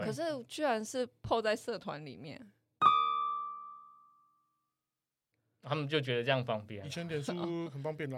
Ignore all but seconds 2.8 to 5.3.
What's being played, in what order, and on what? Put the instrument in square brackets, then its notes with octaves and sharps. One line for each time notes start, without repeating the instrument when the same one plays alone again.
[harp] D6 D#6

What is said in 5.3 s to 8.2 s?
他们就觉得这样方便。以前脸书很方便啦。